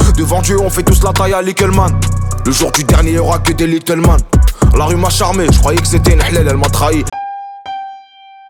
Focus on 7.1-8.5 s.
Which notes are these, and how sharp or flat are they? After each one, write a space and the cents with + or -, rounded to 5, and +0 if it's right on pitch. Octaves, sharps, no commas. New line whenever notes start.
G5 +30
G5 -10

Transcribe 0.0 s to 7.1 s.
Devant Dieu, on fait tous la taille à Lickelman. Le jour du dernier, y'aura que des little man. La rue m'a charmé, je croyais que c'était une halal, elle m'a trahi.